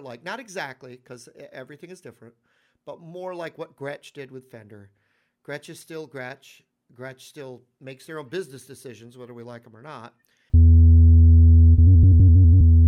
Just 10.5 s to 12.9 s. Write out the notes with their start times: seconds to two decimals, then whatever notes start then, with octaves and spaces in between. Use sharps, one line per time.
10.54 E2
11.78 E2
11.87 F#2
11.95 E2
12.03 F#2
12.12 E2
12.20 F#2
12.28 E2
12.35 F#2
12.44 E2
12.53 F#2
12.61 E2